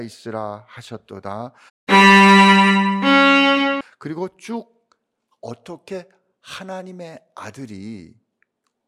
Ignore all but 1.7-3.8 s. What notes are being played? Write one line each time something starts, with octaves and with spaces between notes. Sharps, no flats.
G3 B5
C#4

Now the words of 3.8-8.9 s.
그리고 쭉 어떻게 하나님의 아들이